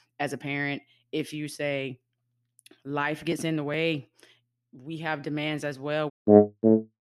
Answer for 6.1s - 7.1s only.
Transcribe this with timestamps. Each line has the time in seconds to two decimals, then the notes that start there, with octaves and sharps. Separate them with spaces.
6.28 G#2
6.63 A2